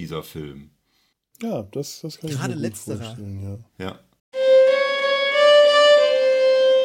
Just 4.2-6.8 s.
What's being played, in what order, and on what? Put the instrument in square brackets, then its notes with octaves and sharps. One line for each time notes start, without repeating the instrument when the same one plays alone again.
[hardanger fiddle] C5
C#5
C#5
D5
D5
C5